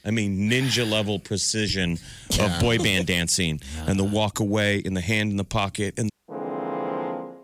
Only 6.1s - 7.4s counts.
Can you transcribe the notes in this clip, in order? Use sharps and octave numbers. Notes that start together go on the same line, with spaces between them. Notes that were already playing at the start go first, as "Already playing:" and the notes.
D3 E3 F3 G#3 A#3 C4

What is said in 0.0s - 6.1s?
I mean, ninja level precision of boy band dancing and the walk away and the hand in the pocket and